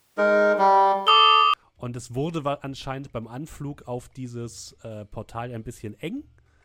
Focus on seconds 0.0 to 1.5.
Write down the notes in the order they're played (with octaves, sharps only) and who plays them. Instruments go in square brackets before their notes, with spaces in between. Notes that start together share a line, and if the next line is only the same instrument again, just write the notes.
[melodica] G#3 D#4 A#4
G3
[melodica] A4 [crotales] D6 D#6 G7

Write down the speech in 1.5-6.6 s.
Und es wurde anscheinend beim Anflug auf dieses äh, Portal ein bisschen eng,